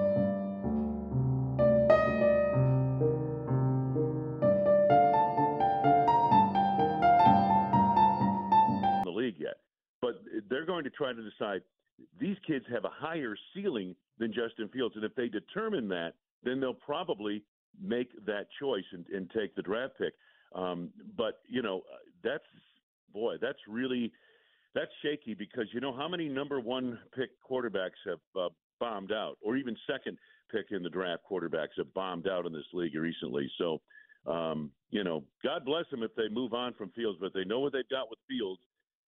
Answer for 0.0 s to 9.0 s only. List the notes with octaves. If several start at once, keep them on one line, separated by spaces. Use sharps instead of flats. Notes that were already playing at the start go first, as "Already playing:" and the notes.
Already playing: G2 D5
G2
D2
C3
D2 D5
D#5
D2
D5
C3
D#3
C3
D#3
G2 D5
D5
D3 F5
A5
D3 A5
G5
D3 F5
A#5
G2 A5
G5
D#3 G5
F5
A5
G2 G5
A5
G2 A#5
A5
G2 A#5
A5
G2
G5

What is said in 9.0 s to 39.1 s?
the league yet. But they're going to try to decide these kids have a higher ceiling than Justin Fields, and if they determine that, then they'll probably make that choice and, and take the draft pick. Um, but you know, that's boy, that's really that's shaky because you know how many number one pick quarterbacks have uh, bombed out, or even second pick in the draft quarterbacks have bombed out in this league recently. So, um, you know, God bless them if they move on from Fields, but they know what they've got with Fields,